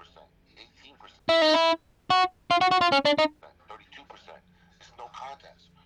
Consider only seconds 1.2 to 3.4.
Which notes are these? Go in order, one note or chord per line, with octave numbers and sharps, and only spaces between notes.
E4
D#4
E4
F#4
F4
F#4
F#4
F4
C#4
D4
D#4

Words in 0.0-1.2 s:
18%,